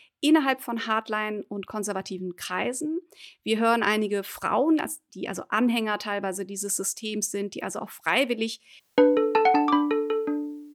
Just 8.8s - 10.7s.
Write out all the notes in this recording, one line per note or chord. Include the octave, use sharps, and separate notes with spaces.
D4 B4
A4
A4 A5
F#5
D4 A5
D6
D4 B5
A4
A4
D4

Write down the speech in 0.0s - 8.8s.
innerhalb von Hardline und konservativen Kreisen. Wir hören einige Frauen, die also Anhänger teilweise dieses Systems sind, die also auch freiwillig